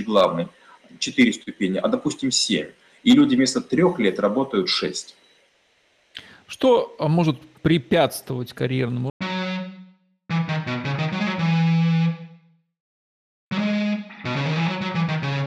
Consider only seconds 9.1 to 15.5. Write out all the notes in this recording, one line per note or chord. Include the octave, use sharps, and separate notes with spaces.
F#3
E3
D#3
B2
C#3
D#3
F#3
G#3
F#3
E3
F#3
G#3
B2
C#3
D#3
E3
F#3
F#3
E3
D#3
C#3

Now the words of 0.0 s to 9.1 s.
главный, 4 ступени, а, допустим, 7. И люди вместо трех лет работают 6. Что а, может препятствовать карьерному